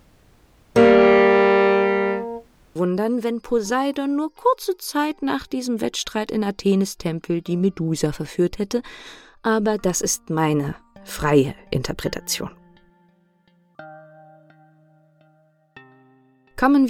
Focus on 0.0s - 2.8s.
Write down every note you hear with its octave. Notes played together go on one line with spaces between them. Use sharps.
G3 A#3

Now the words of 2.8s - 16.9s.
wundern, wenn Poseidon nur kurze Zeit nach diesem Wettstreit in Athenes Tempel die Medusa verführt hätte, aber das ist meine freie Interpretation. Kommen